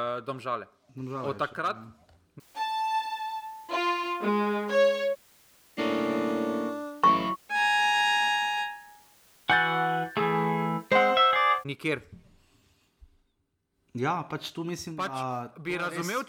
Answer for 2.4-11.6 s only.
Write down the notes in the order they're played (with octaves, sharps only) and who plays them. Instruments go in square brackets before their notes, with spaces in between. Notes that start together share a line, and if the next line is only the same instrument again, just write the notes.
[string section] A5
F4
G#3
C#5
[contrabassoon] A2 [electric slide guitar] A#3 C#4 [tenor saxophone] D4
[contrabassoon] A1 [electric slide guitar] F#3 E4 [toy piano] C#6
[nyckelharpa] G#5 A#5
[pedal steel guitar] E3 F#4 F#5 [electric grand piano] G#5 G6 A6
[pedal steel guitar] E3 A3 [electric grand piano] G#4
[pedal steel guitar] G#3 C4 [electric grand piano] C5 F#5
[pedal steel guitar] E5
G#4 D5